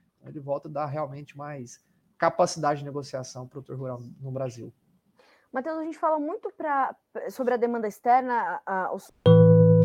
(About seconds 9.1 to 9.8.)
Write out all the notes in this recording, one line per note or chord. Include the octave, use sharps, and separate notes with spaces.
A2 E3 B4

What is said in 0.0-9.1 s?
Então, ele volta a dar realmente mais capacidade de negociação para o produtor rural no Brasil. Matheus, a gente fala muito pra, sobre a demanda externa, a,